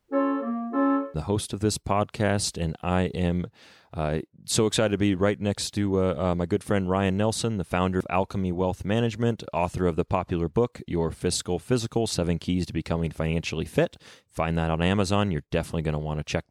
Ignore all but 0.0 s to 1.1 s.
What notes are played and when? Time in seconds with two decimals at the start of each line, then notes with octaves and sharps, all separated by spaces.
0.11 C#4 F4 A4 C#5
0.42 A#3
0.72 C#4 F4 A4 C#5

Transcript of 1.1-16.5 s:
the host of this podcast, and I am uh, so excited to be right next to uh, uh, my good friend Ryan Nelson, the founder of Alchemy Wealth Management, author of the popular book Your Fiscal Physical: Seven Keys to Becoming Financially Fit. Find that on Amazon. You're definitely going to want to check